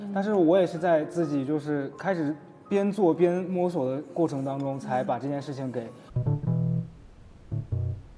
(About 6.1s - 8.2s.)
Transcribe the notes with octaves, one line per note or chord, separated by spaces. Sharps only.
B2
A2 D3
D3
B2 E3
A2 D3
F#2 B2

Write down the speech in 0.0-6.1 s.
但是我也是在自己就是开始边做边摸索的过程当中，才把这件事情给